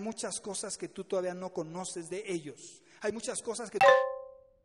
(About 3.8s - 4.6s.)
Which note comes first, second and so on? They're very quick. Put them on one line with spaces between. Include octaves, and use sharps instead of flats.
G5 C#5 C6 C5